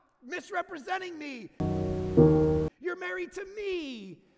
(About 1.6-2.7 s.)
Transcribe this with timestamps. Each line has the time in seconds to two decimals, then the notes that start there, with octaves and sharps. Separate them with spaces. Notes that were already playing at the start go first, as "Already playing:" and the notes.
Already playing: F#2 D#3 F#3 D#4 F#4
2.17 D#2 D#3 A#3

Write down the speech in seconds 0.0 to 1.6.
misrepresenting me.